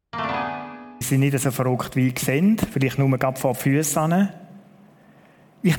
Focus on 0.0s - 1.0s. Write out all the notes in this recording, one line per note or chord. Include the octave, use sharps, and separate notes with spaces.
A#3
A3
D4
B3
G#4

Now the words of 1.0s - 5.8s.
sie nicht so verrückt wie ich sind. Vielleicht nur gerade vor die Füße. Ich